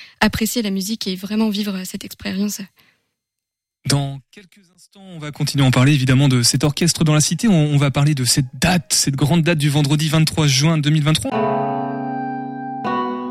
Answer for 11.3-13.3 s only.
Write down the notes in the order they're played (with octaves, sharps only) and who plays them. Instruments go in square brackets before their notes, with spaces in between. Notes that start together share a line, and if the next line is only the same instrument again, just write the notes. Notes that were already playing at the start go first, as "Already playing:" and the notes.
[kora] C#3 A3 B3 [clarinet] G5
[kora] B3 F#4